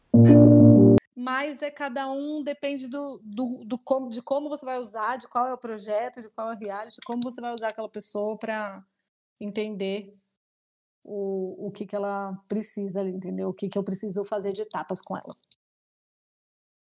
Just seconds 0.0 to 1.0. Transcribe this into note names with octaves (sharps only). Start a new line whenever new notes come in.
A#2
D4
D4
A#2
G3